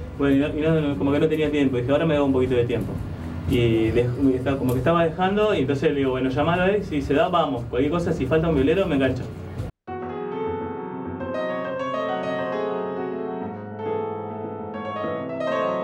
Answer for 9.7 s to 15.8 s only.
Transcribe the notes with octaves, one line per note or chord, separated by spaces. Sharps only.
E2 F#4
E2
G#4
F#3
C3 A4
E2
E2
F#3
C3
E2
E2 C5
F#3 D#5
C3 C#5
C3 C5
C3 C#5
A3 D#5
F#3 F#5
C3 D#5
C3 C5
A3 G#4
F#3
C3
C3 F#4
A3
F#3
G#2
G#2
A3
A4
E3 G#4
G#2
G#2
A3
E3
G#2
G#2 C#5
C#5
A3
D#5
E3
C3
E5
C3
D#5
A3 C5 C#5
F#3 D#5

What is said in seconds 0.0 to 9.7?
Bueno, y, no- y no- como que no tenía tiempo. Dije, ahora me da un poquito de tiempo. Y dej- y estaba- como que estaba dejando, y entonces le digo, bueno, llamalo ahí, si se da, vamos. Cualquier cosa, si falta un violero, me engancho.